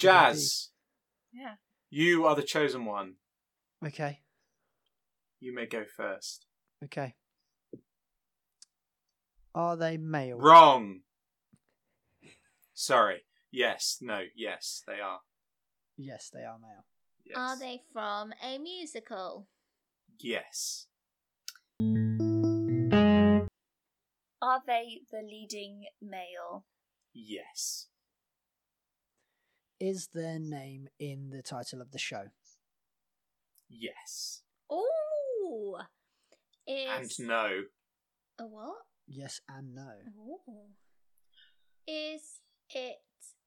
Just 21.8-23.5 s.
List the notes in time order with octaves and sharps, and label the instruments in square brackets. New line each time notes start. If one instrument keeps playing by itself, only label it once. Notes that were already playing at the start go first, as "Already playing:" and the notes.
Already playing: [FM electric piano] A2 A3
A2
E4
E4
B2
[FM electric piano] F#2 [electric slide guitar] G#3
[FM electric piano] F#2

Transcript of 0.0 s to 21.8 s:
good indeed. Jazz, yeah. you are the chosen one. Okay, You may go first. okay. Are they male? Wrong. Sorry. Yes. No. Yes, they are. Yes, they are male. Yes. Are they from a musical? Yes.